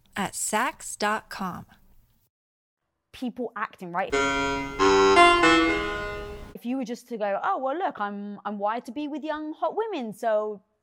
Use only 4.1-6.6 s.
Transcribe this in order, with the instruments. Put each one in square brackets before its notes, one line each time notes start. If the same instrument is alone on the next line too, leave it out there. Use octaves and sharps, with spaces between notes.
[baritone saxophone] C#3
G2
F4
E3
G#3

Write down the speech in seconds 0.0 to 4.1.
at Saks.com. People acting right.